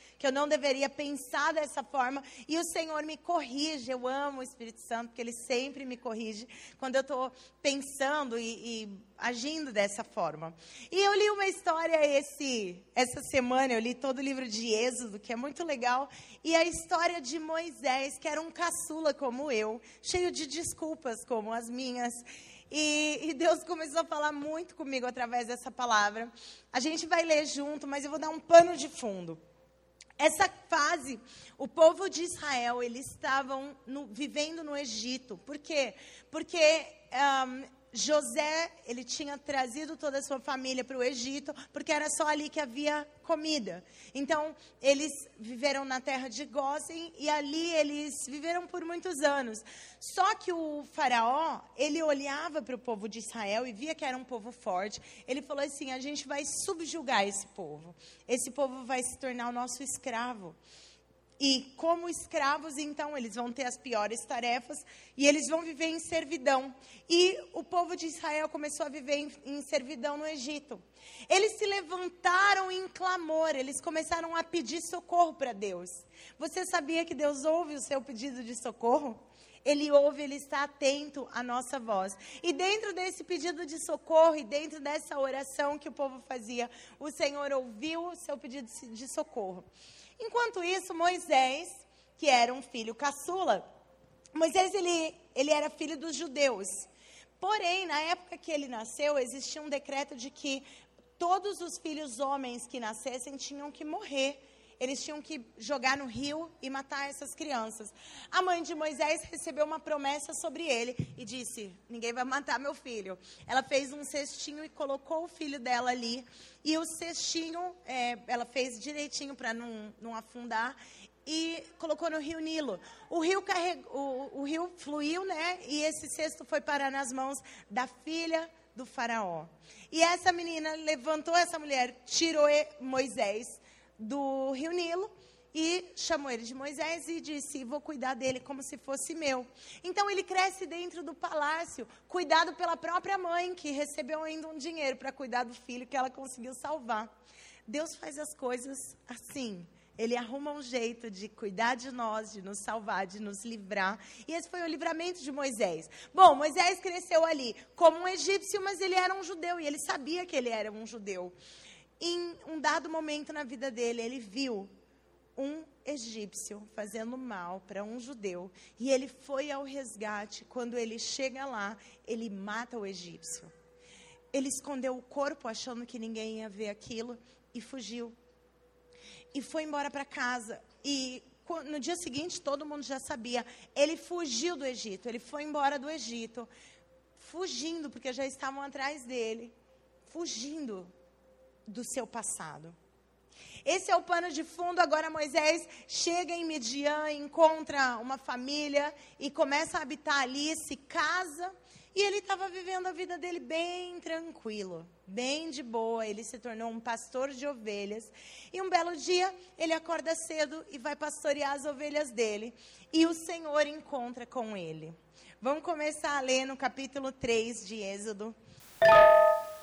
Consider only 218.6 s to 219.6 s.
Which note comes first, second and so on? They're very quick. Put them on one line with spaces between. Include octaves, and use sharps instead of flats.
E5 A6 A5 D#6 D#5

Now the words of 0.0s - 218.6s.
que eu não deveria pensar dessa forma. E o Senhor me corrige. Eu amo o Espírito Santo, porque ele sempre me corrige quando eu estou pensando e, e, agindo dessa forma. E eu li uma história esse, essa semana, eu li todo o livro de Êxodo, que é muito legal, e a história de Moisés, que era um caçula como eu, cheio de desculpas como as minhas. E, e, Deus começou a falar muito comigo através dessa palavra. A gente vai ler junto, mas eu vou dar um pano de fundo. Essa fase, o povo de Israel, eles estavam no, vivendo no Egito. Por quê? Porque um, José, ele tinha trazido toda a sua família para o Egito, porque era só ali que havia comida. Então, eles viveram na terra de Gósen e ali eles viveram por muitos anos. Só que o faraó, ele olhava para o povo de Israel e via que era um povo forte. Ele falou assim: a gente vai subjugar esse povo. Esse povo vai se tornar o nosso escravo. E como escravos, então, eles vão ter as piores tarefas e eles vão viver em servidão. E o povo de Israel começou a viver em, em, servidão no Egito. Eles se levantaram em clamor, eles começaram a pedir socorro para Deus. Você sabia que Deus ouve o seu pedido de socorro? Ele ouve, ele está atento à nossa voz. E dentro desse pedido de socorro e dentro dessa oração que o povo fazia, o Senhor ouviu o seu pedido de socorro. Enquanto isso, Moisés, que era um filho caçula, Moisés ele, ele era filho dos judeus. Porém, na época que ele nasceu, existia um decreto de que todos os filhos homens que nascessem tinham que morrer eles tinham que jogar no rio e matar essas crianças. A mãe de Moisés recebeu uma promessa sobre ele e disse: Ninguém vai matar meu filho. Ela fez um cestinho e colocou o filho dela ali. E o cestinho, é, ela fez direitinho para não, não afundar e colocou no rio Nilo. O rio, carregou, o, o rio fluiu, né? E esse cesto foi parar nas mãos da filha do faraó. E essa menina levantou essa mulher, tirou Moisés do Rio Nilo e chamou ele de Moisés e disse: Vou cuidar dele como se fosse meu. Então ele cresce dentro do palácio, cuidado pela própria mãe, que recebeu ainda um dinheiro para cuidar do filho que ela conseguiu salvar. Deus faz as coisas assim. Ele arruma um jeito de cuidar de nós, de nos salvar, de nos livrar. E esse foi o livramento de Moisés. Bom, Moisés cresceu ali como um egípcio, mas ele era um judeu e ele sabia que ele era um judeu em um dado momento na vida dele, ele viu um egípcio fazendo mal para um judeu e ele foi ao resgate. Quando ele chega lá, ele mata o egípcio. Ele escondeu o corpo achando que ninguém ia ver aquilo e fugiu. E foi embora para casa. E no dia seguinte, todo mundo já sabia. Ele fugiu do Egito. Ele foi embora do Egito, fugindo, porque já estavam atrás dele. Fugindo do seu passado. Esse é o pano de fundo. Agora Moisés chega em Midian, encontra uma família e começa a habitar ali, se casa. E ele estava vivendo a vida dele bem tranquilo, bem de boa. Ele se tornou um pastor de ovelhas. E um belo dia, ele acorda cedo e vai pastorear as ovelhas dele. E o Senhor encontra com ele. Vamos começar a ler no capítulo 3 de Êxodo.